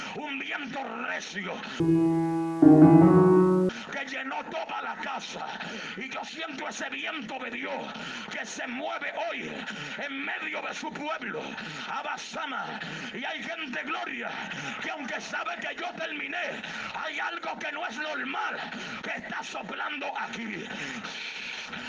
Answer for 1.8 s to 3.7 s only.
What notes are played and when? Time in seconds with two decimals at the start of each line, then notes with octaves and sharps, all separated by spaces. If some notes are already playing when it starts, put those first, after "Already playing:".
Already playing: E3
2.62 D#3
2.82 E3
3.01 F#3